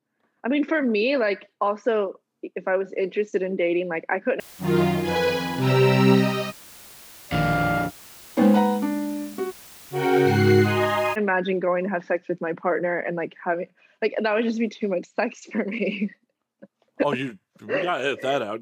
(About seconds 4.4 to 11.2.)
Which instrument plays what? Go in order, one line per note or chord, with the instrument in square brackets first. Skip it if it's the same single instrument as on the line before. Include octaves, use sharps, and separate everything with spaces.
[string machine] F#2 D#3 F4
F2 B4 G#5
C3 G3 G4 A#5 E6
D#5
[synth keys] A1 A#2 D#3 [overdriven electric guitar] F2 D3 [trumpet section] D5 F5
[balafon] G#3 A#3 D#4 [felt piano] B3 C#4 C5
[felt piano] B4 F#5 A#5
D4
F#4
[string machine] C#3 F#4 A#4 F#5 G5
G#2 F#4 F#6 C7
D#5 G#5 A#5 C6 D#6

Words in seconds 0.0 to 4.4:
i mean for me like also if i was interested in dating like i couldn't